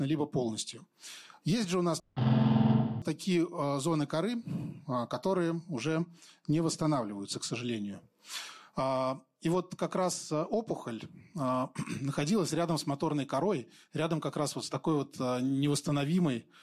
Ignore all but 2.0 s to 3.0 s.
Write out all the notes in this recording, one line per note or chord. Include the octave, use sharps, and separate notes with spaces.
A2 C3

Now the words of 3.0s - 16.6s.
такие зоны коры, которые уже не восстанавливаются, к сожалению. А, и вот как раз а, опухоль а, находилась рядом с моторной корой, рядом как раз вот с такой вот невосстановимой,